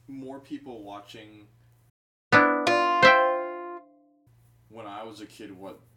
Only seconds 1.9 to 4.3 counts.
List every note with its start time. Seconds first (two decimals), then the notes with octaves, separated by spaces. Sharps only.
2.32 B3 D4 E4
2.67 F4
3.02 C5 E5 G5